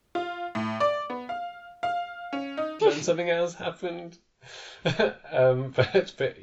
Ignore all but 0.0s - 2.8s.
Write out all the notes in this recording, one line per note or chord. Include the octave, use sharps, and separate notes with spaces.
F4
A2
D5
B3
F5
F5
C#4
D#4